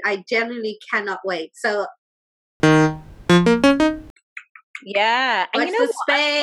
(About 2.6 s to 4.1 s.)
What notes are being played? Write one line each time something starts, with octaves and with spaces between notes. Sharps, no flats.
D#3
F3
A#3
C#4
D#4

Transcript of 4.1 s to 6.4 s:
yeah, and you know what, space.